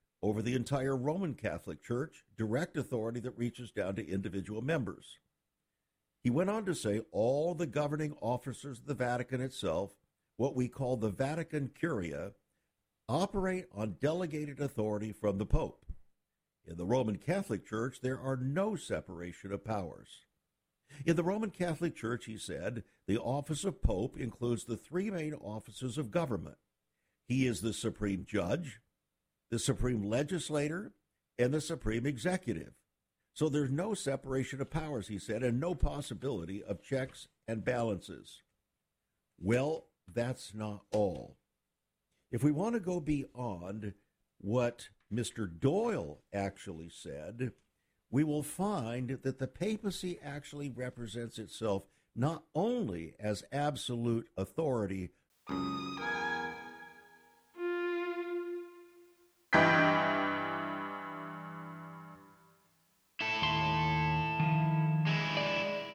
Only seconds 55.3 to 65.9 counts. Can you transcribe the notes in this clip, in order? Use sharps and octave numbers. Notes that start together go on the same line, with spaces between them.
C#2 F#2 D#6
E2 A#4 G#5
F4
G2 E3 D#5 G5 G6 B6
E4 A4
D#2 C6
D#3 F3
G#3 E4
D5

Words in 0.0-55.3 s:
over the entire Roman Catholic Church, direct authority that reaches down to individual members. He went on to say all the governing officers of the Vatican itself, what we call the Vatican Curia, operate on delegated authority from the Pope. In the Roman Catholic Church, there are no separation of powers. In the Roman Catholic Church, he said, the office of Pope includes the three main offices of government. He is the supreme judge, the supreme legislator, and the supreme executive. So there's no separation of powers, he said, and no possibility of checks and balances. Well, that's not all. If we want to go beyond what Mr. Doyle actually said, we will find that the papacy actually represents itself not only as absolute authority